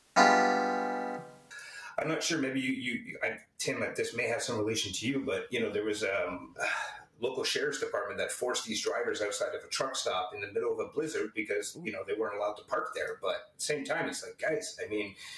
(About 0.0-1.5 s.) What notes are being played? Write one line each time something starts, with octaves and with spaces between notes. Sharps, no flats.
G3 G#3 B3 D4 F4 G4